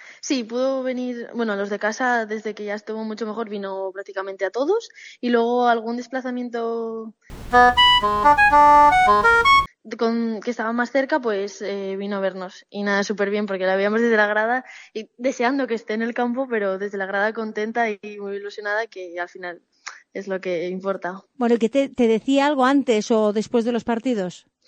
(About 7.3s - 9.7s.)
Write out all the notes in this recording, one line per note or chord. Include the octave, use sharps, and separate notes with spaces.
B3
B5
G#3
D4
G#5
D4
F#5
G#3
A#4
C#6